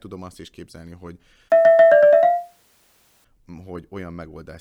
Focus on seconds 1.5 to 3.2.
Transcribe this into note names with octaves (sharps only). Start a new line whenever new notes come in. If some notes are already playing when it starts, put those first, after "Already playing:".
E5
E5
E5
D5
D5
E5
F5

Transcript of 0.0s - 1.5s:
tudom azt is képzelni, hogy